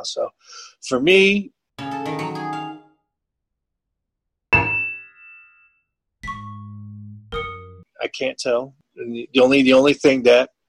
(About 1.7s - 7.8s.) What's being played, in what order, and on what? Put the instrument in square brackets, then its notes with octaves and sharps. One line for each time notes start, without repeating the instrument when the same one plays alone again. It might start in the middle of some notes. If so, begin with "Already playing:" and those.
[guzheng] C#3
A4
D#3
F#3
G#4
F5
[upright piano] E7
[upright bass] G#2 [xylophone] C#6 B6
[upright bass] F#2 F3 [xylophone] A#4 D#6 C#7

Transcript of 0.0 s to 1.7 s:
So, for me,